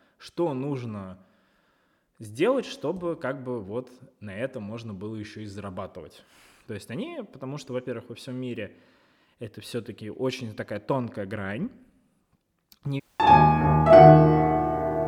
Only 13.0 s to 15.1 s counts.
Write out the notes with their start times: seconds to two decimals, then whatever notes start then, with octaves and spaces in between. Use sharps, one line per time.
13.20 A5
13.27 D#2 G#5
13.61 D#2
13.86 E5
13.92 D#3 F#5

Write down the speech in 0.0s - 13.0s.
что нужно сделать, чтобы как бы вот на этом можно было еще и зарабатывать. То есть они, потому что, во-первых, во всем мире это все-таки очень такая тонкая грань, не